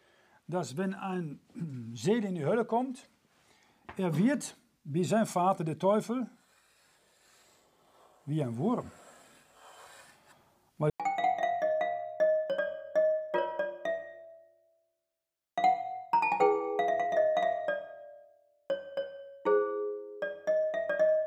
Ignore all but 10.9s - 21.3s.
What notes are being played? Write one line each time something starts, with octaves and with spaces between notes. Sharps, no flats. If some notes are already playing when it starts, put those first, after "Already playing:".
G#5
G5
F5
F#5
E5
F5
D#5
F5
D#5
C#5
D5
D#5
F4 A#4 C#5 D5
D5
E5
F5
F#5
A#5
A5
G#5
E4 G#4 B4 G5
F5
E5
F5
E5
D#5
F5
E5
D5
C#5
C#5
E4 G#4 C5
D5
D#5
E5
D5
D#5